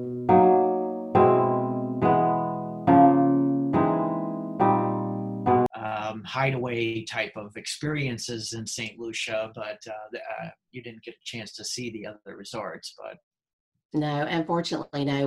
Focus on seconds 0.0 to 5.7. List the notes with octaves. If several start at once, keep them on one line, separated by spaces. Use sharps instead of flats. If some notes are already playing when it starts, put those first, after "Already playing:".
Already playing: B2
F#3 A#3 D#4
B2 G#3 C4 E4
E3 G#3 B3
C#3 F3 A#3
E3 G#3 C4 D#4
A#2 G3 C4 D#4
B2 G#3 B3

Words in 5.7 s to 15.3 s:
um, hideaway type of experiences in St. Lucia, but uh, uh, you didn't get a chance to see the other resorts. But no, unfortunately, no.